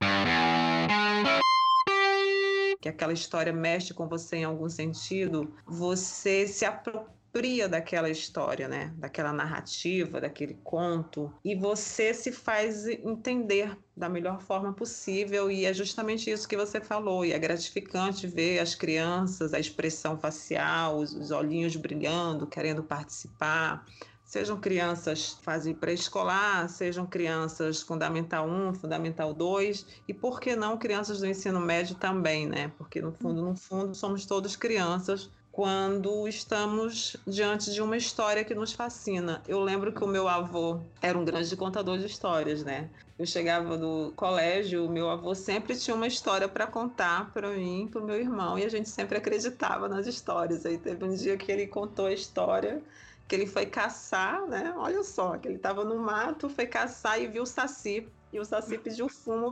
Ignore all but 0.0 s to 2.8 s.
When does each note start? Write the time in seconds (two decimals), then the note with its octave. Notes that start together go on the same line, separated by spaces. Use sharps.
0.02 G2
0.25 E2
0.89 G#3
1.25 C#4 E4
1.41 C6
1.87 G4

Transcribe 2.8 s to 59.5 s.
que aquela história mexe com você em algum sentido, você se apropria apropria daquela história, né? Daquela narrativa, daquele conto, e você se faz entender da melhor forma possível, e é justamente isso que você falou, e é gratificante ver as crianças, a expressão facial, os, os olhinhos brilhando, querendo participar, sejam crianças fase pré-escolar, sejam crianças fundamental 1, fundamental 2 e por que não crianças do ensino médio também, né? Porque no fundo, no fundo somos todos crianças quando estamos diante de uma história que nos fascina. Eu lembro que o meu avô era um grande contador de histórias, né? Eu chegava do colégio, o meu avô sempre tinha uma história para contar para mim, para o meu irmão, e a gente sempre acreditava nas histórias. Aí teve um dia que ele contou a história que ele foi caçar, né? Olha só, que ele estava no mato, foi caçar e viu o saci, e o saci pediu fumo